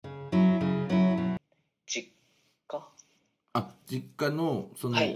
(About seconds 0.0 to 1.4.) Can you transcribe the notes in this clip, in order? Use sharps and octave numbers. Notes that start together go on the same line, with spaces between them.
C#3
F#3 C#4 E4
C#3
F#3 C#4 E4
B2